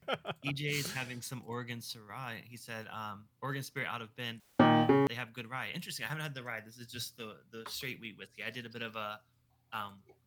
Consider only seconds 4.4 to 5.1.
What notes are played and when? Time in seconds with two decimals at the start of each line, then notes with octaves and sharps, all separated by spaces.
4.59 A#2 D#3
4.89 C#3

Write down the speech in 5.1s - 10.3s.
They have good rye. Interesting. I haven't had the rye. This is just the the straight wheat whiskey. I did a bit of a um,